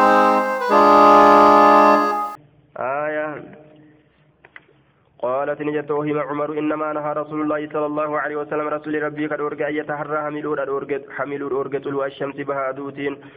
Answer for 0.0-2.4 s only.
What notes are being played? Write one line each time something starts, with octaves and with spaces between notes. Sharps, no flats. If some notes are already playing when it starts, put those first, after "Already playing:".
Already playing: G#3 C4 D#4 C5
B4
G#3 D4 F4 G#4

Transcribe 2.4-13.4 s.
آية. قالت نجت وهم عمر إنما نهى رسول الله صلى الله عليه وسلم رسول ربي قد أرجع يتحرى حملوا حملوا أرجع طلوع الشمس بها دوتين.